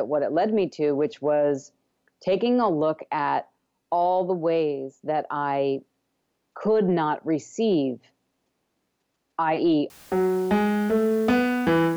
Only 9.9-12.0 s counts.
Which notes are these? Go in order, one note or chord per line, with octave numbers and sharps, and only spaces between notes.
F#3
G#3
A3
B3
E3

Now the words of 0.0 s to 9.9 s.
at what it led me to, which was taking a look at all the ways that I could not receive, i.e.,